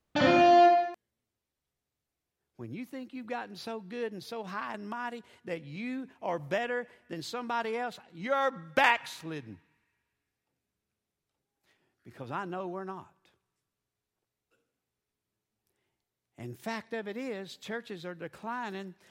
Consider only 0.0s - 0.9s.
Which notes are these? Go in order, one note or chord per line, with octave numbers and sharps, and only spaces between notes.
D4
C4
F4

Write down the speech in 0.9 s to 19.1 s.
When you think you've gotten so good and so high and mighty that you are better than somebody else, you're backslidden. Because I know we're not. And fact of it is, churches are declining